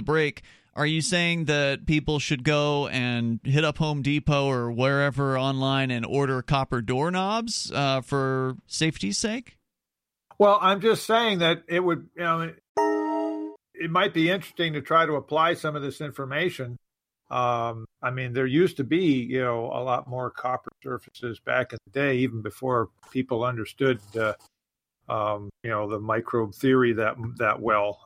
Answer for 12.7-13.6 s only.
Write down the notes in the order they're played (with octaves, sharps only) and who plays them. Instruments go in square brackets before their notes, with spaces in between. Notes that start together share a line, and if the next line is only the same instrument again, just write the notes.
[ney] D#4 [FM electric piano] G#4 E5 A#5